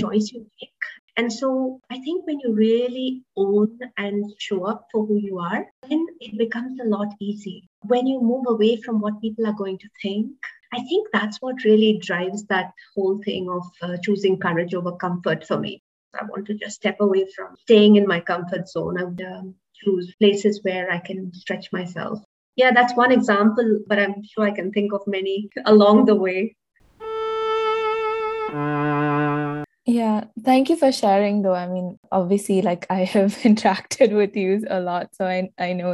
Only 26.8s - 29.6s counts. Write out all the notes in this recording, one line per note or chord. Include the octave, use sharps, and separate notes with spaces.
A4
D3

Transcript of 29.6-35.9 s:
Yeah, thank you for sharing though. I mean, obviously like I have interacted with you a lot, so I I know